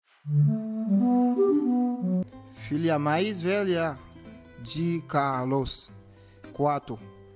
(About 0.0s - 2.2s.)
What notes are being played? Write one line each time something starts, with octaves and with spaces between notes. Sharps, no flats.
D3
A3
G3
B3
G4
D4
B3
F#3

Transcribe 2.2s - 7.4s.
filha mais velha de Carlos IV